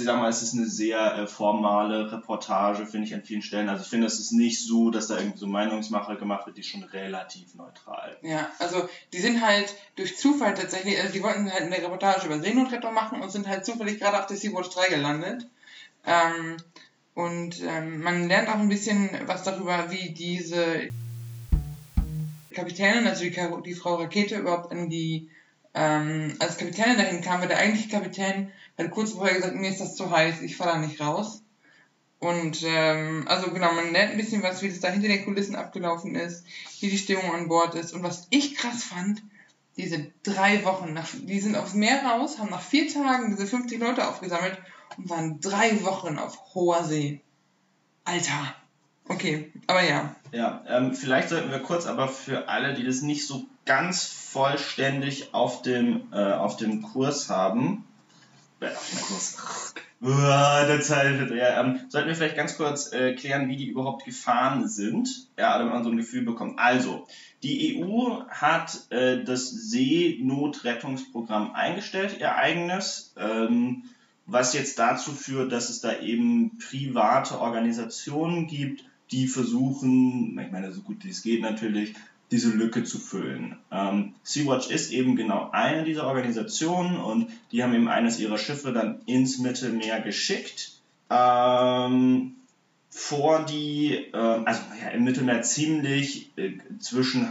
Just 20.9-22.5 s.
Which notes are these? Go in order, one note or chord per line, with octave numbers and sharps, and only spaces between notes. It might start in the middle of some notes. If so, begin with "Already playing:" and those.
Already playing: A#2
D3
D#3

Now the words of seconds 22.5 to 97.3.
Kapitänin, also die, die Frau Rakete überhaupt an die, ähm, als Kapitänin dahin kam, weil der eigentliche Kapitän hat kurz vorher gesagt, mir ist das zu heiß, ich fahr da nicht raus. Und ähm, also genau, man lernt ein bisschen was, wie das da hinter den Kulissen abgelaufen ist, wie die Stimmung an Bord ist. Und was ich krass fand, diese drei Wochen, nach, die sind aufs Meer raus, haben nach vier Tagen diese 50 Leute aufgesammelt und waren drei Wochen auf hoher See. Alter. Okay, aber ja. Ja, ähm, vielleicht sollten wir kurz aber für alle, die das nicht so ganz vollständig auf dem, äh, auf dem Kurs haben, äh, auf dem Kurs, Uah, der Zeit, ja, ähm, sollten wir vielleicht ganz kurz äh, klären, wie die überhaupt gefahren sind, ja, damit man so ein Gefühl bekommt. Also, die EU hat äh, das Seenotrettungsprogramm eingestellt, ihr eigenes, ähm, was jetzt dazu führt, dass es da eben private Organisationen gibt, die versuchen, ich meine, so gut wie es geht natürlich, diese Lücke zu füllen. Ähm, Sea-Watch ist eben genau eine dieser Organisationen und die haben eben eines ihrer Schiffe dann ins Mittelmeer geschickt. Ähm, vor die, ähm, also ja, im Mittelmeer ziemlich äh, zwischen